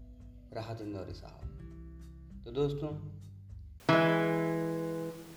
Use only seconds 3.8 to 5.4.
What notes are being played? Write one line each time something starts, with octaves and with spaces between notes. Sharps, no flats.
E3 G#3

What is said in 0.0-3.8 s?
राहत इंदौरी साहब। तो दोस्तों,